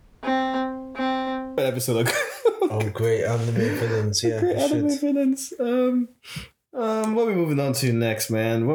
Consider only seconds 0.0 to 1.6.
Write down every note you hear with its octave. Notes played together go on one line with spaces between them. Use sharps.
C4
C4